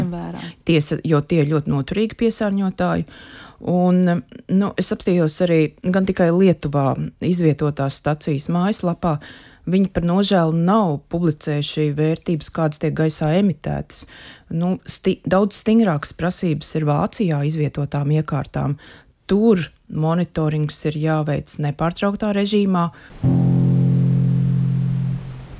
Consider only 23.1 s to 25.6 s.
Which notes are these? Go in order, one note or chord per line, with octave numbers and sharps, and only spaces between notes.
C3 F3